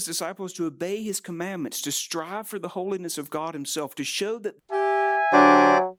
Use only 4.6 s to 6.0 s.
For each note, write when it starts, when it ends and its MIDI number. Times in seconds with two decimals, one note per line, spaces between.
4.72 5.18 67
4.72 5.82 76
4.72 5.82 80
5.33 5.73 50
5.33 5.86 54
5.33 5.73 62
5.33 5.78 67
5.33 5.78 72
5.33 5.78 74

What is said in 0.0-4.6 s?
disciples to obey his commandments, to strive for the holiness of God himself, to show that